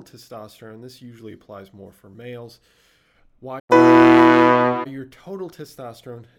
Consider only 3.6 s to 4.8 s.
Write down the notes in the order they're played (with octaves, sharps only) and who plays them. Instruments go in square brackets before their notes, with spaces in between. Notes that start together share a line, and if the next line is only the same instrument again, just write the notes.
[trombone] B2 [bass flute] E4 [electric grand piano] B4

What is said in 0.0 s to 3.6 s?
testosterone, this usually applies more for males, why